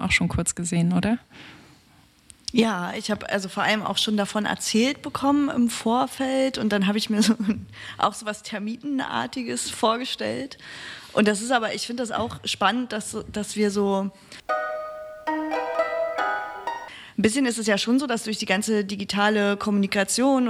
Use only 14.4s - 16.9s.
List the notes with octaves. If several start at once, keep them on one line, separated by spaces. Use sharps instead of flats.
D#5 F#5
D#4
B4 E5 G5
D#5 E5
G3 G#4 F#5
A#5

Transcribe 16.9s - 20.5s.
ein bisschen ist es ja schon so, dass durch die ganze digitale Kommunikation